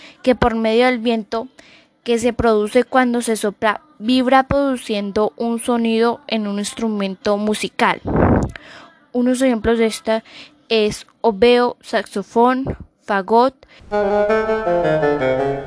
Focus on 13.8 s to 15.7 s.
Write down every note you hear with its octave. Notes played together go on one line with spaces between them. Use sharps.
G#3
G3
G#3
A3
A3
F3
D#3
D3
C3
C#3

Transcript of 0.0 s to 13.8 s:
que por medio del viento que se produce cuando se sopla vibra produciendo un sonido en un instrumento musical. Unos ejemplos de esta es obeo, saxofón, fagot,